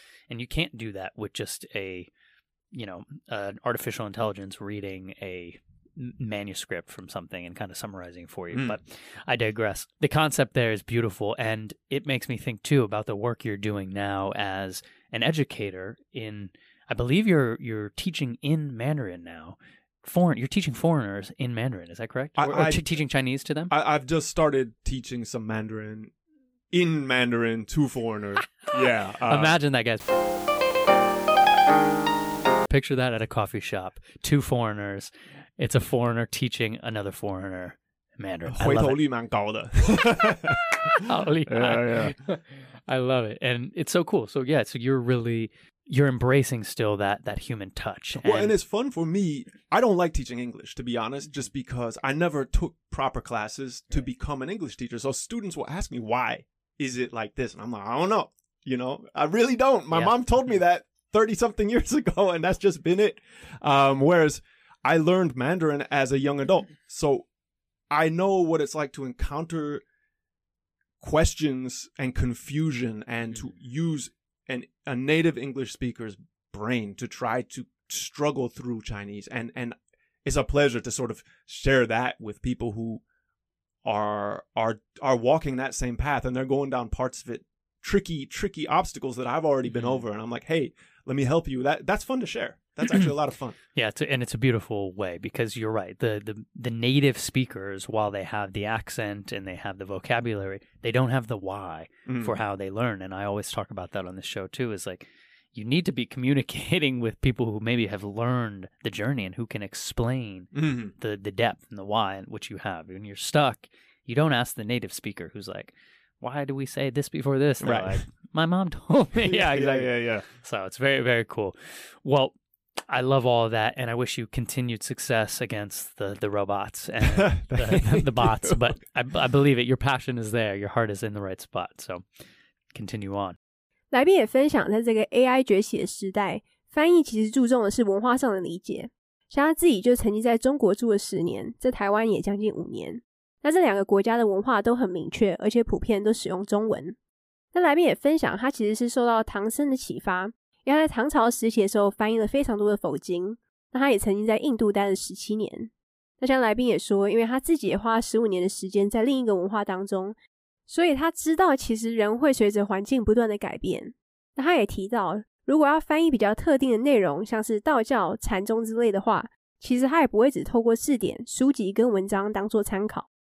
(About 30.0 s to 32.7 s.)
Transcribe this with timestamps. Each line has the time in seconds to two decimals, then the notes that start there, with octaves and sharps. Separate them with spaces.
30.08 G#2 F3 C4 F4 C5
30.48 D5
30.61 C5
30.75 C5
30.87 A#2 G3 C4 D#4 D5
31.28 D#5
31.37 G5
31.47 G#5
31.58 G5
31.67 D#3 G#3 D4
32.07 A#5
32.45 C3 F3 G#3 A#5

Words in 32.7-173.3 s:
Picture that at a coffee shop. Two foreigners. It's a foreigner teaching another foreigner Mandarin. I 回 love 头 it. 率蛮高的。Holy Yeah, I love it, and it's so cool. So yeah, so you're really you're embracing still that that human touch. Well, and it's fun for me. I don't like teaching English, to be honest, just because I never took proper classes to Right. become an English teacher. So students will ask me, why is it like this? And I'm like, I don't know. You know, I really don't. My Yeah. mom told me that 30 something years ago, and that's just been it. Um, whereas I learned Mandarin as a young adult. So I know what it's like to encounter questions and confusion and to use an, a native English speaker's brain to try to struggle through Chinese. And, and it's a pleasure to sort of share that with people who are, are, are walking that same path and they're going down parts of it, tricky, tricky obstacles that I've already been Mhm. over. And I'm like, Hey, let me help you. That, that's fun to share. That's actually a lot of fun. Yeah, it's a, and it's a beautiful way because you're right. The, the the native speakers, while they have the accent and they have the vocabulary, they don't have the why Mm. for how they learn. And I always talk about that on the show too. Is like you need to be communicating with people who maybe have learned the journey and who can explain Mhm. the the depth and the why and which you have. When you're stuck, you don't ask the native speaker who's like, "Why do we say this before this?" They're Right. like, My mom told me. yeah, exactly. yeah, yeah. So it's very, very cool. Well, I love all of that, and I wish you continued success against the, the robots and the, Thank the bots. you. But I, I believe it. Your passion is there. Your heart is in the right spot. So continue on. 来宾也分享，在这个 AI 崛起的时代，翻译其实注重的是文化上的理解。像他自己就曾经在中国住了十年，在台湾也将近五年。那这两个国家的文化都很明确，而且普遍都使用中文。那来宾也分享，他其实是受到唐僧的启发，原来唐朝时期的时候翻译了非常多的佛经。那他也曾经在印度待了十七年。那像来宾也说，因为他自己也花十五年的时间在另一个文化当中，所以他知道其实人会随着环境不断的改变。那他也提到，如果要翻译比较特定的内容，像是道教、禅宗之类的话，其实他也不会只透过字典、书籍跟文章当做参考，